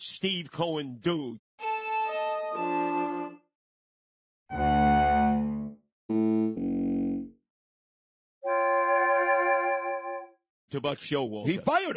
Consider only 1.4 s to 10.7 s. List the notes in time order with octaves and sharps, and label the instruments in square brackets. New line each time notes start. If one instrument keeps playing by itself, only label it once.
[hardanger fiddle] A4 A5
[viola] D#5
[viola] F3 D4 [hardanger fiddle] A5
[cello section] D2 [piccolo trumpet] F#5
[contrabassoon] A2
F#1
[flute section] F4 C#5 G5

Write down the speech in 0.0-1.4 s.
Steve Cohen do